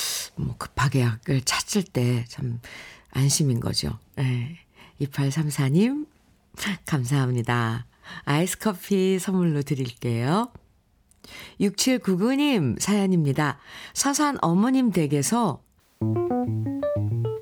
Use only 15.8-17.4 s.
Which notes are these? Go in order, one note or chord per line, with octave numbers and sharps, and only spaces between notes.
A2
F4
B3
A2
C#4
D5
G#2
A#2
A4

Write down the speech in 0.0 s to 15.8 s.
뭐 급하게 약을 찾을 때참 안심인 거죠. 네. 2834님, 감사합니다. 아이스 커피 선물로 드릴게요. 6799님 사연입니다. 서산 어머님 댁에서